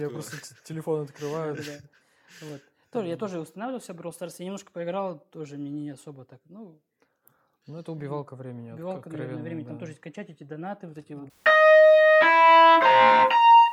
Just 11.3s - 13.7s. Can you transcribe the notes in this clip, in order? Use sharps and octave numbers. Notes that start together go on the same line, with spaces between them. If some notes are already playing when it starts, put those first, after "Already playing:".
D#5
E4
C5 A#5
A#5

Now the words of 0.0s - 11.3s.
мне просто телефон открывают. Да. Вот. Тоже, я тоже устанавливал себе Brawl Stars, я немножко поиграл, тоже мне не особо так, ну, Ну, это убивалка времени. убивалка, наверное, времени, там да. тоже скачать эти донаты, вот эти вот.